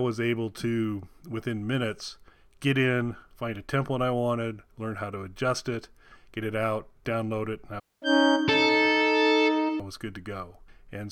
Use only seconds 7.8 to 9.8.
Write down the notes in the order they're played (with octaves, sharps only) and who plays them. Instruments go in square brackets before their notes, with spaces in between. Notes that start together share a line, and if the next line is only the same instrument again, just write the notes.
[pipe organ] C#4 D#4 G6
[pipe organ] D#4 [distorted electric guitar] A4